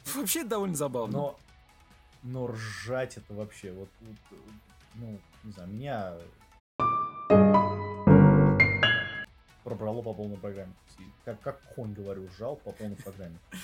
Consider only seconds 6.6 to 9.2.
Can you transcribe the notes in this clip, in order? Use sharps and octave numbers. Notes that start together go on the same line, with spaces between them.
D6
G2 G#4 D#5
B5
G1 C#4 A#4
C7
G#6 F7 F#7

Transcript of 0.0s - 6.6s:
вообще довольно забавно. Но, но ржать это вообще, вот, вот, ну, не знаю, меня